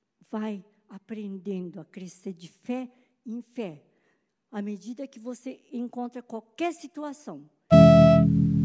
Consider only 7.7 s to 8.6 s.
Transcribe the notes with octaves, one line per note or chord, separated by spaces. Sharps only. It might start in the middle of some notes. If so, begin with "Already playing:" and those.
F2 C3 E3 G#3 C#4 E5